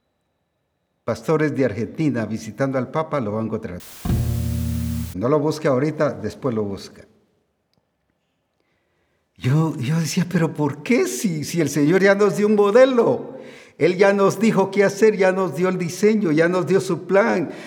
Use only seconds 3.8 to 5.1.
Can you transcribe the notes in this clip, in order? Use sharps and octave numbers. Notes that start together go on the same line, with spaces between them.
E2 A#2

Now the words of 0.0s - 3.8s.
pastores de Argentina visitando al Papa, lo va a encontrar.